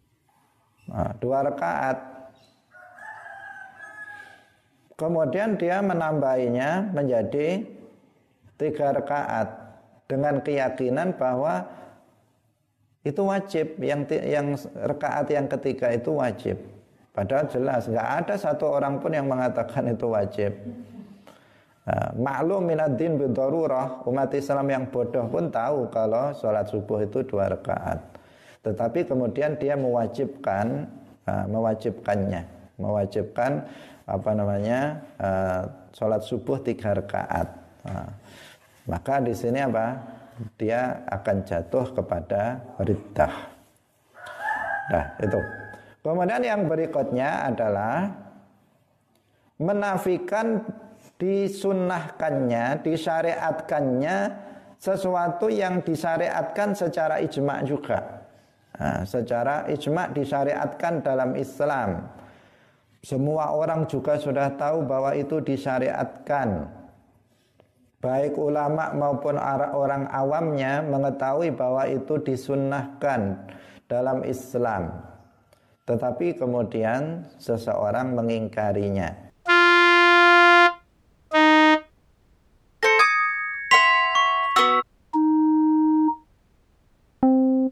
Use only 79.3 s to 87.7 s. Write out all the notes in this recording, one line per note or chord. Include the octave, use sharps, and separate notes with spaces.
F4
D#4
A4 C5 A#6 C#7
D6 D#6 G#6
E5 F#5 C6 B6 F7
C#6
B3 F#4 E6
D#4
C4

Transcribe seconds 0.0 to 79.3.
Nah, dua rakaat. Kemudian dia menambahinya menjadi tiga rakaat dengan keyakinan bahwa itu wajib yang yang rakaat yang ketiga itu wajib. Padahal jelas nggak ada satu orang pun yang mengatakan itu wajib. Nah, maklum minadin bidarurah umat Islam yang bodoh pun tahu kalau sholat subuh itu dua rakaat. Tetapi kemudian dia mewajibkan uh, mewajibkannya, mewajibkan apa namanya uh, sholat subuh tiga rakaat. Uh, maka di sini apa? Dia akan jatuh kepada riddah. Nah itu. Kemudian yang berikutnya adalah menafikan disunahkannya, disyariatkannya sesuatu yang disyariatkan secara ijma juga. Nah, secara ijma disyariatkan dalam Islam. Semua orang juga sudah tahu bahwa itu disyariatkan. Baik ulama maupun orang awamnya mengetahui bahwa itu disunnahkan dalam Islam. Tetapi kemudian seseorang mengingkarinya.